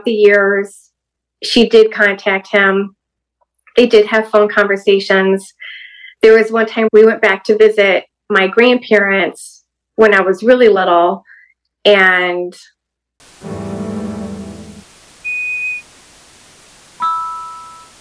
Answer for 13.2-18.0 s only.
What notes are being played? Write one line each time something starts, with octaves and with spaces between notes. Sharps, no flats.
E2 G#2 E3 G3 A3
D#7
B5 E6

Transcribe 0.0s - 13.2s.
the years, she did contact him. They did have phone conversations. There was one time we went back to visit my grandparents when I was really little, and